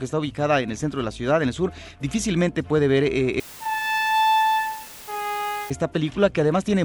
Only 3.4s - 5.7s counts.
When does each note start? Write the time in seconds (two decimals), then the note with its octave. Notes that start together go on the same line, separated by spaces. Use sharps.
3.63 A5
5.09 G#4